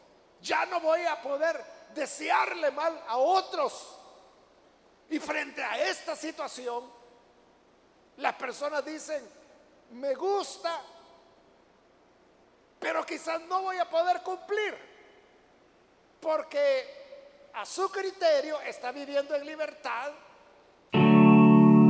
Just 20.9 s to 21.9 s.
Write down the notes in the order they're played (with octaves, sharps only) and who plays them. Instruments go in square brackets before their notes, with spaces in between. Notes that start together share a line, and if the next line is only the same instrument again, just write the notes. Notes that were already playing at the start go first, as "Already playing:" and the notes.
[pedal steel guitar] D3 F#3 A3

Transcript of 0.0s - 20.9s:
ya no voy a poder desearle mal a otros. Y frente a esta situación, las personas dicen, me gusta pero quizás no voy a poder cumplir, porque a su criterio está viviendo en libertad